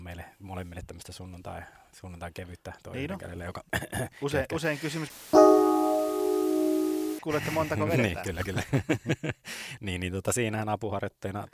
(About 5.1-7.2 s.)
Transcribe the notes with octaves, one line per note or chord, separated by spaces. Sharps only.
D#4 F#4 G#4 D#5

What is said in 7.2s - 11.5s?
kuulee, että montako vedetään. niin, kyllä, kyllä. niin, niin tota, siinähän apuharjoitteena